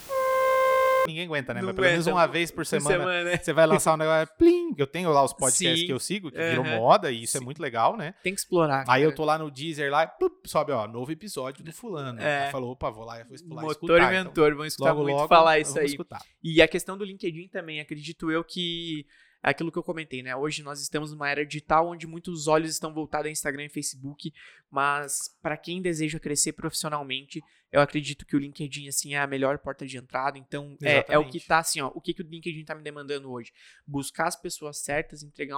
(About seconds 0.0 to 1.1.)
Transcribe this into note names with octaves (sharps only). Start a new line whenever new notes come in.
C5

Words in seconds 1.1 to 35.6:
ninguém aguenta, né? Não Mas pelo menos uma vez por semana, semana né? você vai lançar um negócio. Plim! Eu tenho lá os podcasts Sim. que eu sigo, que uhum. virou moda, e isso é Sim. é muito legal, né? Tem que explorar. Aí eu tô lá no Deezer lá, plup, sobe, ó, novo episódio do fulano. É. Aí falou, opa, vou lá, vou explorar. Motor escutar, e mentor, então, vão escutar logo, muito logo, falar isso aí. Escutar. E a questão do LinkedIn também, acredito eu que é aquilo que eu comentei, né? Hoje nós estamos numa era digital onde muitos olhos estão voltados a Instagram e Facebook, mas para quem deseja crescer profissionalmente, eu acredito que o LinkedIn assim é a melhor porta de entrada. Então é, é, o que tá assim, ó, o que, que o LinkedIn tá me demandando hoje? Buscar as pessoas certas, entregar